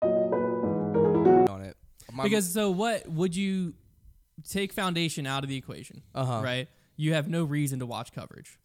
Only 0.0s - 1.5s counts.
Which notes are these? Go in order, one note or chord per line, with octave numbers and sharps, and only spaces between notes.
A#2 F#3 D#5
A#2 F#3 B4
G#2 E3
G#2 E3 A#4
G#4
E4
B2 F#3 F#4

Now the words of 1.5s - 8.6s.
on it. My- because so what would you take foundation out of the equation? Uh-huh. Right, you have no reason to watch coverage